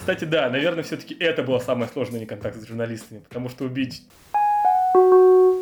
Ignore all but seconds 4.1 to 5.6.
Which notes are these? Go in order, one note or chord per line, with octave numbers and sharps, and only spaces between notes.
G#5
F#5
F#4
F#4